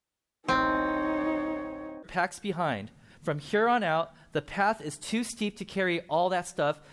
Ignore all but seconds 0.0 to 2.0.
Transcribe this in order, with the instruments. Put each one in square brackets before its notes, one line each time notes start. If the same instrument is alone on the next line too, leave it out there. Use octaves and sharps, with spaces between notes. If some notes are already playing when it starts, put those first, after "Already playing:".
[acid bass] D1 [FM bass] A1 [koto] C4 [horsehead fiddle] D#4 C#5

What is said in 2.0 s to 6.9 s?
packs behind. From here on out, the path is too steep to carry all that stuff.